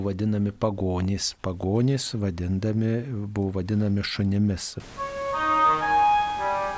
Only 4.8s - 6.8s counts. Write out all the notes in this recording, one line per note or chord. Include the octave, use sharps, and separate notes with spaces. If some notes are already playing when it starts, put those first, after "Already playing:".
C#5
D#4
D#3
G#5
G3